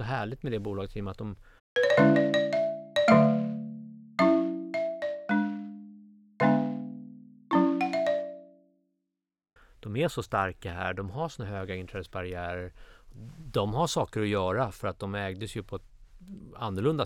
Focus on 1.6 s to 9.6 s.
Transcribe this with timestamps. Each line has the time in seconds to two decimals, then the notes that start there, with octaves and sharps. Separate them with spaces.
1.76 B4
1.83 C#5
1.90 D5
1.97 D3 G#3 C#4 E4 E5
2.16 D5
2.34 D5
2.53 E5
2.96 D5
3.08 D3 F#3 A3 E5
4.19 F#3 C#4 E4 E5
4.74 E5
5.02 D5
5.29 G#3 D4
6.40 D3 G#3 B3 D4 E5
7.51 F#3 C#4 E4
7.81 F#5
7.93 E5
8.07 D5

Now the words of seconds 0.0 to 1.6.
härligt med det bolaget i och med att de,